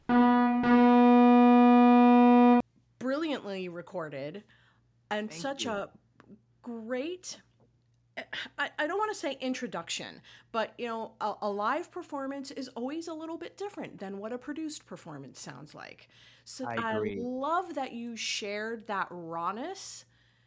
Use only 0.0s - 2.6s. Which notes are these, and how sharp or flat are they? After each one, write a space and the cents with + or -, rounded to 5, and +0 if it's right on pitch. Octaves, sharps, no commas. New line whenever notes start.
B3 -20
B3 -25